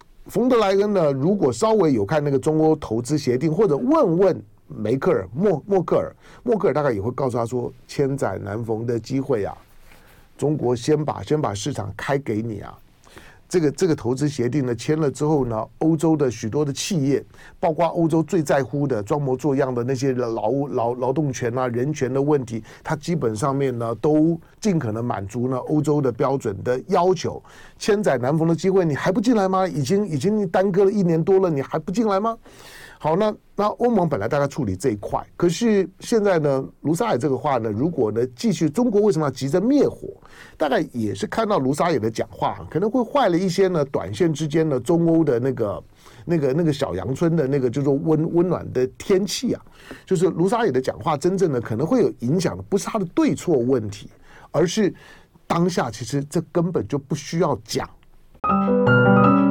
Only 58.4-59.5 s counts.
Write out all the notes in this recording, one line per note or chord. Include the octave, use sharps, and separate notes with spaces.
D#6
G3 E6
B3
B2 F6
G3
D#6
C#4 E6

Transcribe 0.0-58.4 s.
冯德莱恩呢，如果稍微有看那个中欧投资协定，或者问问梅克尔、默默克尔，默克尔大概也会告诉他说：“千载难逢的机会啊，中国先把先把市场开给你啊。”这个这个投资协定呢签了之后呢，欧洲的许多的企业，包括欧洲最在乎的装模作样的那些劳劳劳动权啊、人权的问题，它基本上面呢都尽可能满足呢欧洲的标准的要求。千载难逢的机会，你还不进来吗？已经已经耽搁了一年多了，你还不进来吗？好，那那欧盟本来大概处理这一块，可是现在呢，卢沙野这个话呢，如果呢继续，中国为什么要急着灭火？大概也是看到卢沙野的讲话，可能会坏了一些呢，短线之间呢，中欧的那个那个那个小阳春的那个就是温温暖的天气啊，就是卢沙野的讲话，真正的可能会有影响的，不是他的对错问题，而是当下其实这根本就不需要讲，